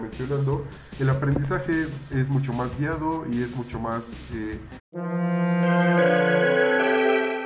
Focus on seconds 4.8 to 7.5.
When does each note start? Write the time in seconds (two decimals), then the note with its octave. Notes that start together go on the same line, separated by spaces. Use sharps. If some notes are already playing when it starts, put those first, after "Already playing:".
4.93 E3 F3
5.63 C5
5.98 D3 F3 B4 C#5
6.40 C4 A4
6.79 G4 E5 G5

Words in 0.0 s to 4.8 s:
mencionando, el aprendizaje es mucho más guiado y es mucho más eh,